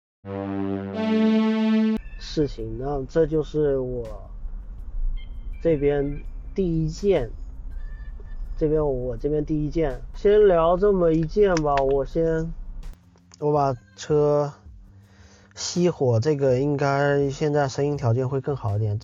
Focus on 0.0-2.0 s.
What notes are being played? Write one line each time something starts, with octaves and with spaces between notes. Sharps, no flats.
G2
A3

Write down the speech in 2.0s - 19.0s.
事情？那这就是我这边第一件。这边我这边第一件，先聊这么一件吧。我先我把车熄火，这个应该现在声音条件会更好一点。